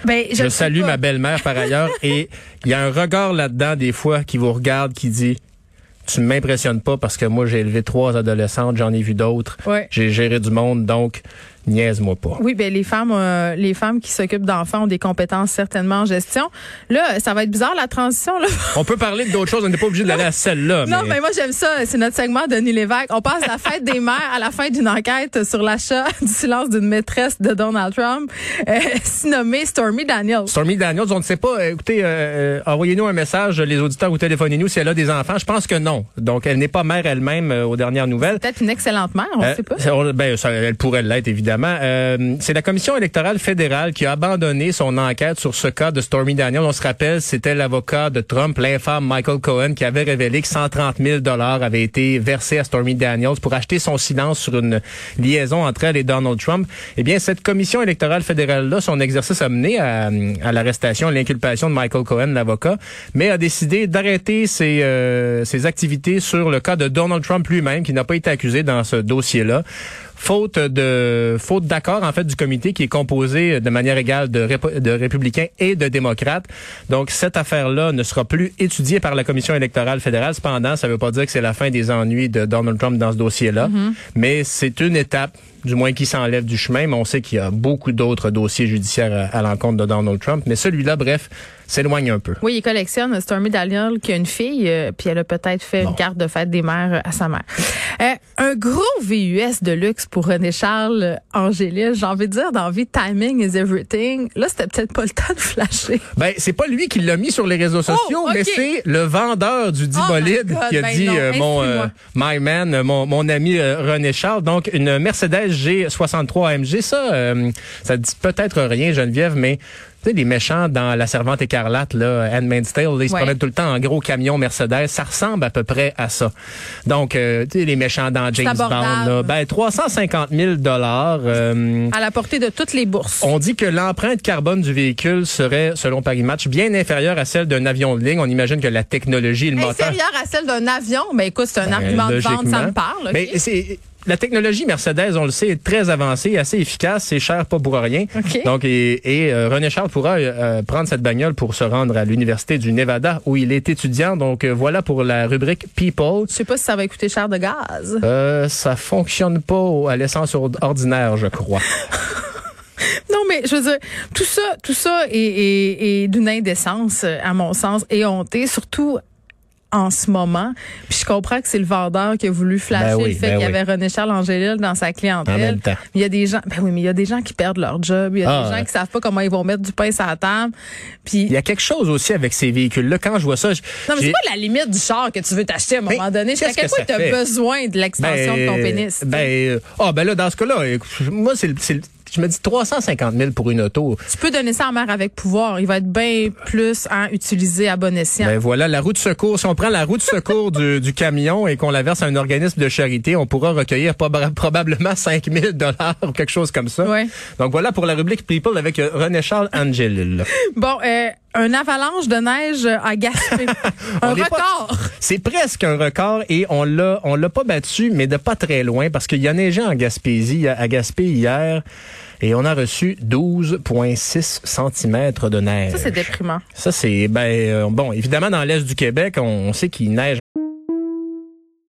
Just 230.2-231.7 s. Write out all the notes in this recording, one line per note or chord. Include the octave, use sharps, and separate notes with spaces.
D#4
E4